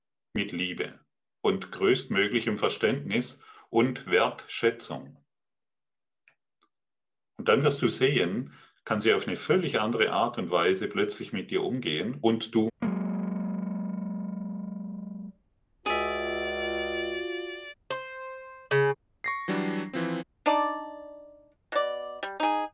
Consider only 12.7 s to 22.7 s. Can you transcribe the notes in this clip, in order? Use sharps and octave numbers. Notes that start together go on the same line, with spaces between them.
F#3 G#3 A#3
C#2 F4 F#4 G#4 D5 E5
C5
C#3
C#6 A#6 C7
E3 F#3 G3 D4
E3 F3 C4
D4 D#4 D5 A5
B2 D5
G3
D#4 G#4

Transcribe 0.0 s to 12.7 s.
mit Liebe und größtmöglichem Verständnis und Wertschätzung. Und dann wirst du sehen, kann sie auf eine völlig andere Art und Weise plötzlich mit dir umgehen und du